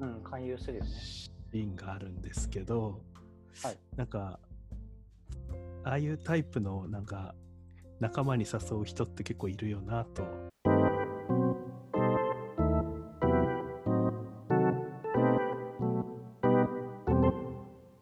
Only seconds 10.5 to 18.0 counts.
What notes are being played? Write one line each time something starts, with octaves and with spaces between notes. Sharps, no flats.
G2 D#3 A3 C4 D#4 G4 B4
B2 F#3 C4
B2 G3 D#4 A4 C5
D#2 D#3 A3 E4
E2 C3 F#3 B3 E4 G4 B4
A2 F#3 C4 D#4
C3 D#3 F#3 F#4 A4
A4
B2 A3 C4 D#4 G4 B4
B2 F#3 A3
B2 G3 B3 D#4 G4 B4
E2 B2 G3 C4 F#4 A4
A4 C5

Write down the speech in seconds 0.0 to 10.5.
うん、勧誘するよね。シーンがあるんですけど、はいなんかああいうタイプのなんか仲間に誘う人って結構いるよなと